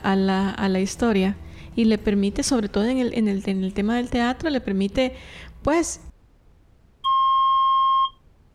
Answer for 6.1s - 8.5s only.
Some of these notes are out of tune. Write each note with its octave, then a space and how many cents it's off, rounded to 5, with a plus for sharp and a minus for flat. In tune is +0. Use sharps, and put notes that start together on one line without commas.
C6 +40